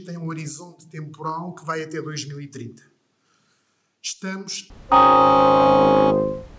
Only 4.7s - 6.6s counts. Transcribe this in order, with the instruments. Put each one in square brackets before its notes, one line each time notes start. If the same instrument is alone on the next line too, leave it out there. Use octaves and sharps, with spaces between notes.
[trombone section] G#1 C5 [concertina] C#4 [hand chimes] G5 A#5 D#6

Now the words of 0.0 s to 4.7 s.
tem um horizonte temporal que vai até 2030. estamos